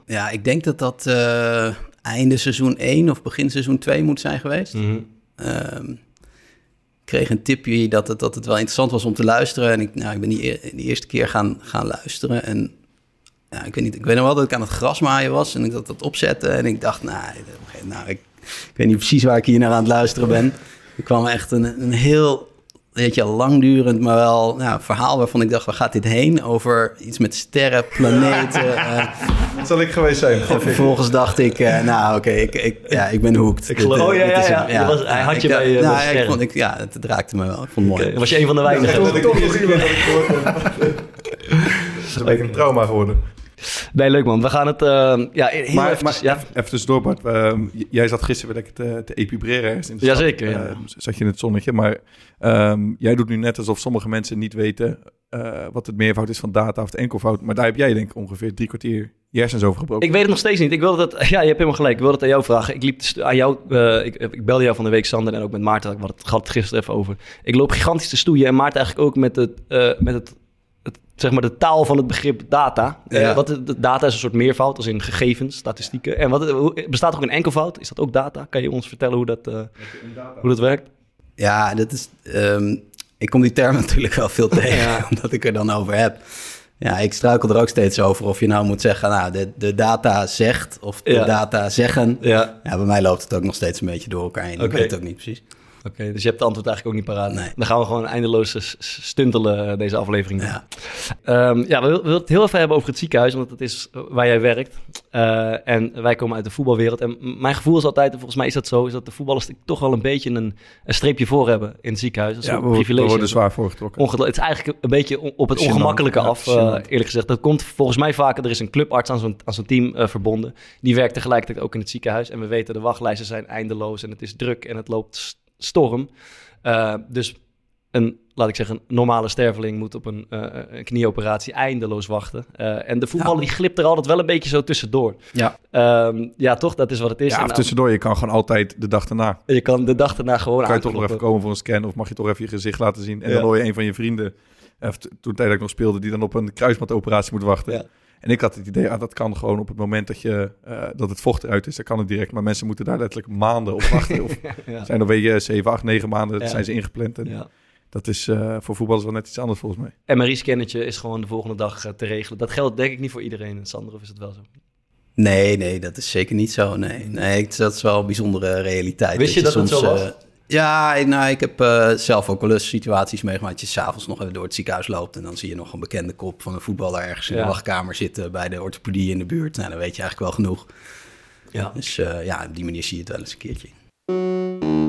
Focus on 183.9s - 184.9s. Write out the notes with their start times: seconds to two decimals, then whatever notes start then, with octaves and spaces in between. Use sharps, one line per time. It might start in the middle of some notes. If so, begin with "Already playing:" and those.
184.09 F#3
184.61 D#2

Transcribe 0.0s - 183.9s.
Ja, ik denk dat dat eh, einde seizoen 1 of begin seizoen 2 moet zijn geweest. Ik kreeg een tipje dat het, dat het wel interessant was om te luisteren. En ik, nou, ik ben die, e- die eerste keer gaan, gaan luisteren. En ja, ik weet niet, ik weet nog wel dat ik aan het grasmaaien was en ik dat, dat opzette. En ik dacht, nou, nou ik, ik weet niet precies waar ik hier naar aan het luisteren ben. Er kwam echt een, een heel, weet je, langdurend, maar wel nou, verhaal waarvan ik dacht, waar gaat dit heen? Over iets met sterren, planeten. eh, Dat zal ik geweest zijn. en vervolgens dacht ik, eh, nou oké, ik, ik, ja, ik ben hooked. Ik geloof- eh, oh, ja, ja, ja. was- hij had je ik, bij, eh, eh, nou, ja, ik vond, ik, ja, het raakte me wel. Ik vond het mooi. Was je een van de weinigen? Dat ik toch nog iemand dat ik gehoord heb. Is een beetje een trauma geworden. Nee, leuk man. We gaan het... eh, ja, heel Maar, eventjes- maar ja. even, even tussendoor, Bart. Ehm, jij zat gisteren weer lekker te, te epibreren in de stad. Jazeker, ja. Ehm, zat je in het zonnetje. Maar ehm, jij doet nu net alsof sommige mensen niet weten eh, wat het meervoud is van data of het enkelvoud. Maar daar heb jij denk ik ongeveer drie kwartier je hersens over gebroken. Ik weet het nog steeds niet. Ik wilde dat, ja, je hebt helemaal gelijk. Ik wilde het aan jou vragen. Ik liep aan jou, uh, ik, ik, belde jou van de week, Sander, en ook met Maarten. Ik had het, gisteren even over. Ik loop gigantisch te stoeien en Maarten eigenlijk ook met het, uh, met het, zeg maar de taal van het begrip data. Ja. wat, de data is een soort meervoud, als in gegevens, statistieken. En wat, bestaat er ook een enkelvoud? Is dat ook data? Kan je ons vertellen hoe dat, hoe dat werkt? Ja, dat is... Um, ik kom die term natuurlijk wel veel tegen, ja. omdat ik er dan over heb. Ja, ik struikel er ook steeds over of je nou moet zeggen, nou, de, de data zegt of de data zeggen. Ja. ja, bij mij loopt het ook nog steeds een beetje door elkaar heen. Okay. Ik weet het ook niet precies. Oké, dus je hebt het antwoord eigenlijk ook niet paraat. Nee. Dan gaan we gewoon eindeloos stuntelen deze aflevering. Ja, um, ja we willen het heel even hebben over het ziekenhuis, want dat is waar jij werkt. Uh, en wij komen uit de voetbalwereld. En mijn gevoel is altijd, en volgens mij is dat zo, is dat de voetballers toch wel een beetje een, een streepje voor hebben in het ziekenhuis. Dat is ja, we, we worden zwaar voorgetrokken. het is eigenlijk een beetje op het ongemakkelijke af, uh, eerlijk gezegd. Dat komt volgens mij vaker, er is een clubarts aan zo'n, zo'n team uh, verbonden. Die werkt tegelijkertijd ook in het ziekenhuis. En we weten, de wachtlijsten zijn eindeloos en het is druk en het loopt storm. Uh, dus een, laat ik zeggen, een normale sterveling moet op een, uh, een knieoperatie eindeloos wachten. Uh, en de voetballer die glipt er altijd wel een beetje zo tussendoor. Ja. Um, ja, toch? Dat is wat het is. Ja, of tussendoor. Je kan gewoon altijd de dag erna. Je kan de dag erna gewoon Kan je toch nog even komen voor een scan of mag je toch even je gezicht laten zien. En ja. dan hoor je een van je vrienden, toen tijd ik nog speelde, die dan op een kruismatoperatie moet wachten. Ja. En ik had het idee, ah, dat kan gewoon op het moment dat, je, uh, dat het vocht eruit is, dan kan het direct. Maar mensen moeten daar letterlijk maanden op wachten. Of ja. zijn er je 7, 8, 9 maanden, ja. zijn ze ingepland. En ja. Dat is uh, voor voetballers wel net iets anders volgens mij. MRI-scannetje is gewoon de volgende dag uh, te regelen. Dat geldt denk ik niet voor iedereen, Sander, of is het wel zo? Nee, nee, dat is zeker niet zo. Nee, nee dat is wel een bijzondere realiteit. Wist je dat, dat soms, het zo was? Ja, nou, ik heb uh, zelf ook wel eens situaties meegemaakt... dat je s'avonds nog even door het ziekenhuis loopt... en dan zie je nog een bekende kop van een voetballer ergens in de wachtkamer zitten... bij de orthopedie in de buurt. Nou, dan weet je eigenlijk wel genoeg. Ja. Dus uh, ja, op die manier zie je het wel eens een keertje.